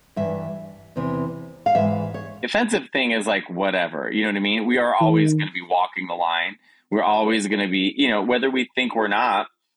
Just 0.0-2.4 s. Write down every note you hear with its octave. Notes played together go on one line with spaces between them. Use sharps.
G2 E3 E5
E2 C3 E3
F5
G#2 E3 E5
C#5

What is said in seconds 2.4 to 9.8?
offensive thing is like whatever. You know what I mean? We are always mm-hmm. going to be walking the line. We're always going to be, you know, whether we think we're not.